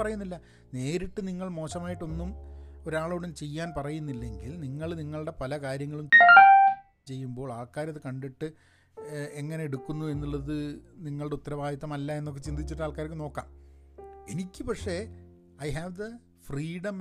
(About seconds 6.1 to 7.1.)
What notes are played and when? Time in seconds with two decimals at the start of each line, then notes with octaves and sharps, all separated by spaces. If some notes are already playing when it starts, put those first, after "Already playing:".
6.12 A#6
6.21 F5
6.29 F6
6.37 G5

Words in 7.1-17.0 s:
ചെയ്യുമ്പോൾ ആൾക്കാരത് കണ്ടിട്ട് എങ്ങനെ എടുക്കുന്നു എന്നുള്ളത് നിങ്ങളുടെ ഉത്തരവാദിത്തമല്ല എന്നൊക്കെ ചിന്തിച്ചിട്ട് ആൾക്കാർക്ക് നോക്കാം. എനിക്ക് പക്ഷേ I have the freedom